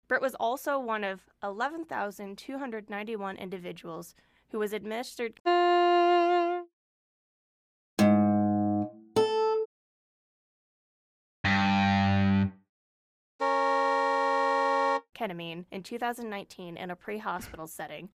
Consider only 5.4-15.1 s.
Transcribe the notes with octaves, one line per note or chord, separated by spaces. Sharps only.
F4
G#2
A4
G2
C#4 A#4